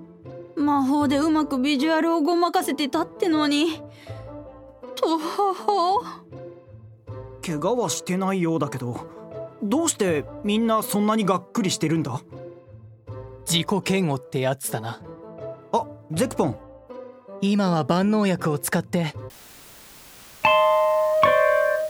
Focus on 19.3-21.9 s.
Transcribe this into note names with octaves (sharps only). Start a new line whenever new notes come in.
D#5 A5 C6
C5 D5 C#6